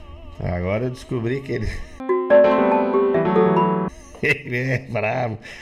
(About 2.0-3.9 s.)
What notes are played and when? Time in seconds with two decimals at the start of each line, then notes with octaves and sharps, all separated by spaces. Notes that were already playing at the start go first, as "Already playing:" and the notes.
Already playing: C4
2.09 F#4
2.30 A3 C4 D5
2.44 A3 C4
2.51 C6
2.58 G3 B3
2.72 A5
2.94 G4
3.14 E3 G3 E5
3.25 F#3 A3
3.36 F#3 A4
3.46 E3
3.56 F#3 B5